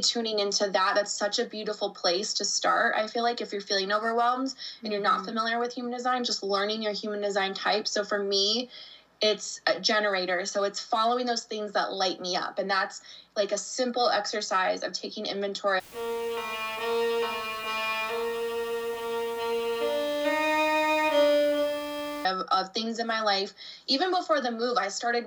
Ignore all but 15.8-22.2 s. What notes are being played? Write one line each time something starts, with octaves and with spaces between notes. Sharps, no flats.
A#3
A3
A#3
A3
A3
A#3
A#3
A#3
D4
D#4
D4
D4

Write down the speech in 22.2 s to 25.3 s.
of, of things in my life. Even before the move, I started